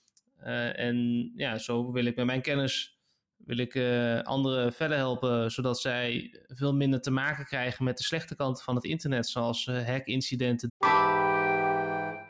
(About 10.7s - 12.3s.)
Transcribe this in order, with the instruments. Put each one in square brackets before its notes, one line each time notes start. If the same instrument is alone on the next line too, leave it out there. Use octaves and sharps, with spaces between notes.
[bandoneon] G#2 E3 G5 [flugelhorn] G4 [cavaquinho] E5 A5 B5 [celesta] D6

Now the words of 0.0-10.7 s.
en ja, zo wil ik met mijn kennis wil ik anderen verder helpen, zodat zij veel minder te maken krijgen met de slechte kanten van het internet, zoals hackincidenten,